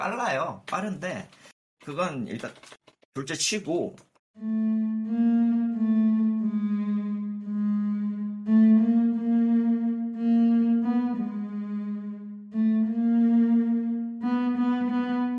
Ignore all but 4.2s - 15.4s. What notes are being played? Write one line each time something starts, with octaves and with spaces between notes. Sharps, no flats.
A3
A#3
A3
G#3
G#3
A3
A#3
A#3
A#3
B3
G#3
A3
A#3
B3
B3
B3